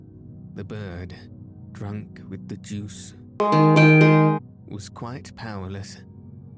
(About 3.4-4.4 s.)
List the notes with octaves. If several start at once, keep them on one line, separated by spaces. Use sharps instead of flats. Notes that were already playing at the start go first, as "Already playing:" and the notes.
Already playing: G#3
D#3
D#3 G5
G#3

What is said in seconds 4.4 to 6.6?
was quite powerless.